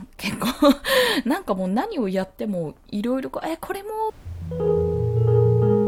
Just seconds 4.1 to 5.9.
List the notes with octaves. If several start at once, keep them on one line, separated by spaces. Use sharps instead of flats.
F2
E3
B4
E3 G#4 A#4
F2
A#2
A#2
A4
A#2 G#4 A#4
F3
G#3 G#4 A#4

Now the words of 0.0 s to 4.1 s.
結構。なんかもう何をやっても、いろいろこう、え、これも